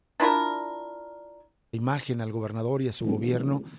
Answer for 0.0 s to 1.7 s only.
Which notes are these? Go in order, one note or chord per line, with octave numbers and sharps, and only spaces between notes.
D4 E4 F4 A#4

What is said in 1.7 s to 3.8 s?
imagen al gobernador y a su gobierno